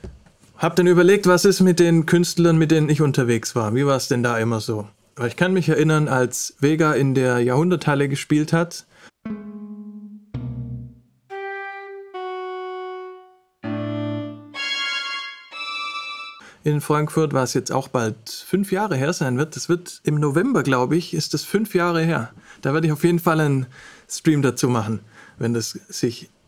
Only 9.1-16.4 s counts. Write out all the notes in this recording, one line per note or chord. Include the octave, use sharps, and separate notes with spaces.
G#3 A3
C2 B2 A#3
G4
F#4
A2 D4
C6 C#6 F6 G#6 C7
D6 E6